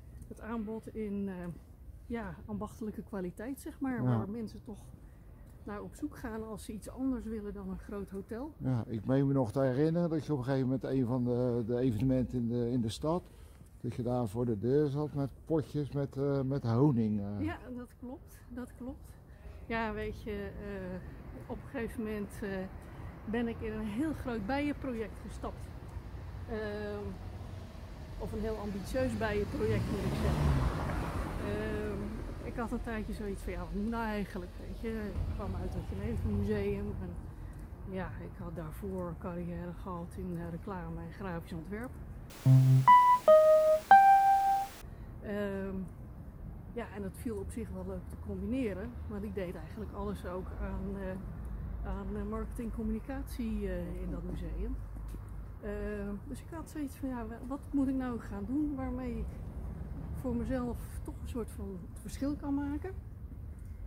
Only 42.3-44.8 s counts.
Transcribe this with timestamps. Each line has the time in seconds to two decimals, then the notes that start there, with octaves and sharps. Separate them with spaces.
42.46 C3
42.88 B5
43.28 D#5
43.91 G5